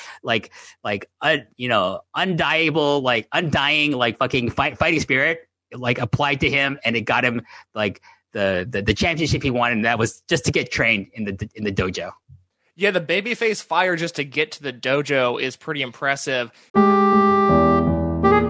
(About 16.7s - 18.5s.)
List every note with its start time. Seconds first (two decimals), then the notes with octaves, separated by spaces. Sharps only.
16.75 G#3 G4
17.12 G#3
17.49 E2
17.87 E2
18.23 A#2 G4
18.31 G#4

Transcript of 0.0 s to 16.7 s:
like like uh, you know undiable, like undying, like fucking fight, fighting spirit, like applied to him, and it got him like the, the the championship he wanted. And that was just to get trained in the in the dojo. Yeah, the babyface fire just to get to the dojo is pretty impressive.